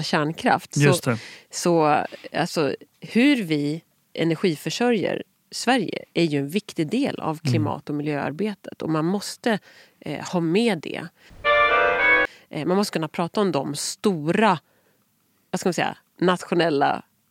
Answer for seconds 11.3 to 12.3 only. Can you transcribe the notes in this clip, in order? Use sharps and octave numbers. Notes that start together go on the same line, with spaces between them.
D3 F4 A#4 D5
F2 F3 A#3 E4 B4 C5
D#4 G4 B4 C#5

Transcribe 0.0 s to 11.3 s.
kärnkraft? Just så, det. så alltså, hur vi energiförsörjer Sverige är ju en viktig del av klimat och miljöarbetet och man måste eh, ha med det.